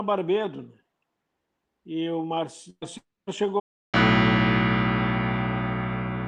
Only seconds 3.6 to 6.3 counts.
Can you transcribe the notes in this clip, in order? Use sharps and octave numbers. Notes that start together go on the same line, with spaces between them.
B1 A2 F#6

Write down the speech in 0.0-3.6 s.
Barbedo. Né? E o Marcelo chegou